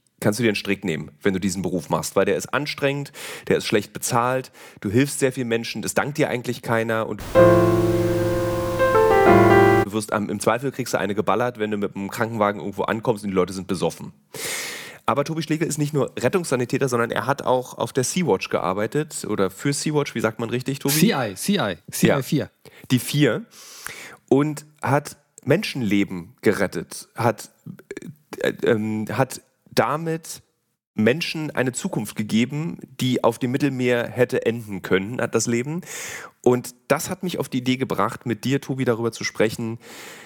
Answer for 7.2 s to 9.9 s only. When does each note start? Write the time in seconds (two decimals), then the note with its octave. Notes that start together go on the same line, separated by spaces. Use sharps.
7.35 A2 F3 C5
8.79 C5
8.94 A4
9.11 G4
9.26 A2 G3 F4
9.50 G4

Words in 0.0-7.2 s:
kannst du dir einen Strick nehmen, wenn du diesen Beruf machst, weil der ist anstrengend, der ist schlecht bezahlt, du hilfst sehr vielen Menschen, das dankt dir eigentlich keiner und